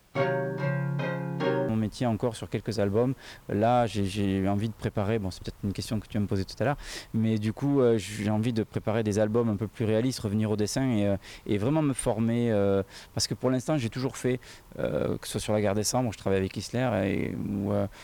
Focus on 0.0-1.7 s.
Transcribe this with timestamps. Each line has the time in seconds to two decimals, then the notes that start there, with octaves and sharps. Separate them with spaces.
0.15 C3 D#3 F#3 C#5 F5
0.58 C#3 F3
0.99 C#3 F3 C5 D#5
1.40 C3 D#3 F#3 A#4 C#5